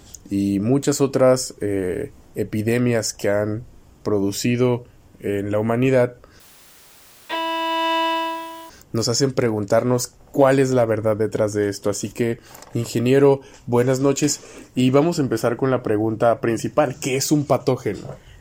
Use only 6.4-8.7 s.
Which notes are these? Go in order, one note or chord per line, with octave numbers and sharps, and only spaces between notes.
E4